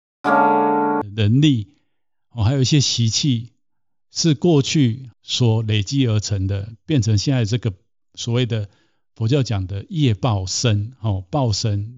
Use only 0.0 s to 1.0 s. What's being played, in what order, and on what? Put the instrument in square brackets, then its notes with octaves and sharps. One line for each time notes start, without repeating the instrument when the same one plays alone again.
[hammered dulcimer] D3 G#3 A#3 C#4